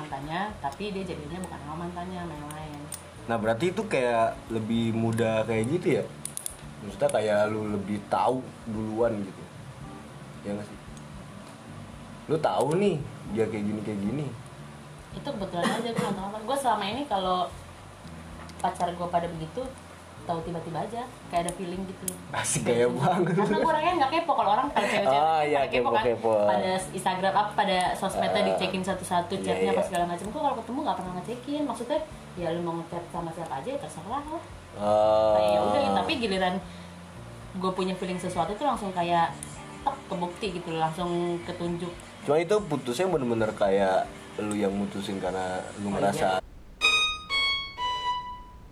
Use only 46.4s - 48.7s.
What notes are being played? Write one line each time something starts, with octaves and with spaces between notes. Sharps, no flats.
D#6
C#6
B5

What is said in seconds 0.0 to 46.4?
mantannya tapi dia jadinya bukan sama mantannya sama yang lain. Nah berarti itu kayak lebih mudah kayak gitu ya? Maksudnya kayak lu lebih tahu duluan gitu. Ya nggak sih? Lu tahu nih dia kayak gini kayak gini. Itu kebetulan aja gue nonton apa gue selama ini kalau pacar gue pada begitu tahu tiba-tiba aja kayak ada feeling gitu asik kayak banget karena gue orangnya nggak kepo kalau orang kalau cewek-cewek Oh, iya, pada kepo kan kepo-kepo. pada Instagram apa pada sosmednya Ah. dicekin satu-satu Iya, chatnya iya. apa segala macam gue kalau ketemu nggak pernah ngecekin maksudnya ya lu mau ngechat sama siapa aja ya terserah lah Oh. kayak ya udah tapi giliran gue punya feeling sesuatu itu langsung kayak tek kebukti gitu langsung ketunjuk Cuma itu putusnya bener-bener kayak lu yang mutusin karena lu Oh, ngerasa iya.